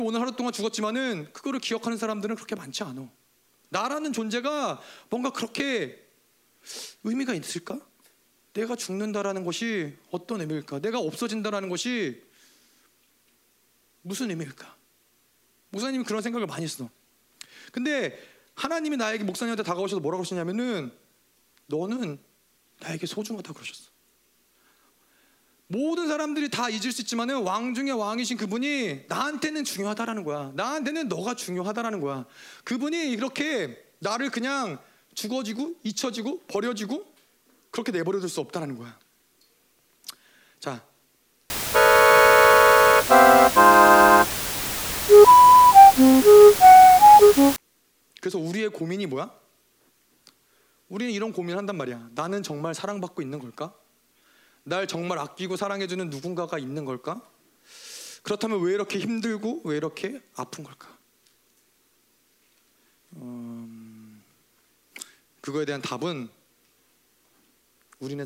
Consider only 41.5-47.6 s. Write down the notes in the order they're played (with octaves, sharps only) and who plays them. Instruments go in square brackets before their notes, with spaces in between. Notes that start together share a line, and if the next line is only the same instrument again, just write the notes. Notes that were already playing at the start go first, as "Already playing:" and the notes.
[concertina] A4 B4 C#5 D#5 C#6 F6
B3 C4 G4 C5 E5 F5
G#3 D#4 F4 C5
[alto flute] G#4
B5
G5
C4
G#4
F#5
G#5
G#4
C#4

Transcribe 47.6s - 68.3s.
그래서 우리의 고민이 뭐야? 우리는 이런 고민을 한단 말이야. 나는 정말 사랑받고 있는 걸까? 날 정말 아끼고 사랑해주는 누군가가 있는 걸까? 그렇다면 왜 이렇게 힘들고 왜 이렇게 아픈 걸까? 음, 그거에 대한 답은 우리는